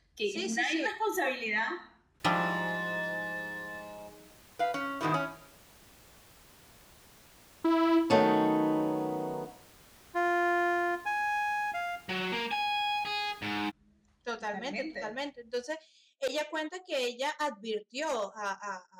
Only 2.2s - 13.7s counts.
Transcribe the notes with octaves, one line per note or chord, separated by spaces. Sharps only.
G#2 F3 G3 E4 A6
B4 F5
C#4
G#2 B2 D#3 G3 G#3 E4
C#4
E4
D#3 F#3 A3 B3 C#4 D#4
F4
G#5
F5
F#3
A#3
G#5
G#4
G#2